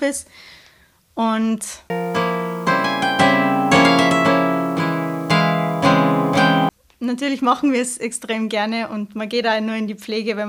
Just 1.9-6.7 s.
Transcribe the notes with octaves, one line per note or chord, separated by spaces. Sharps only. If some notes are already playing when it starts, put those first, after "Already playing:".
Already playing: F3 A#4
F3 A#3 E4
C#3 G3 C4 E4 C5
G#5
G5
C#3 G3 C4 E4 E5
F3 A#3 C#4 E4 C#5
F5
E5
E5
F3 A#3 C#4 E4
E3 G#3 E4
E3 G#3 E4 F5
C#3 E3 G#3 C4
C#3 E3 G#3 C4 G5